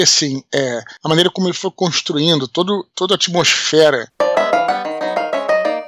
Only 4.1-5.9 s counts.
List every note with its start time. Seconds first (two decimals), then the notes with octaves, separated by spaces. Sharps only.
4.20 F3 D5
4.37 G#3 B3 E5
4.53 E3 F5
4.68 G3 B3 F#5
4.85 D#3
5.01 F#3 B3 D#4
5.16 D#3 F5
5.33 G#3 C#4 E5
5.49 F#3 D#5
5.65 A#3 D#4 D5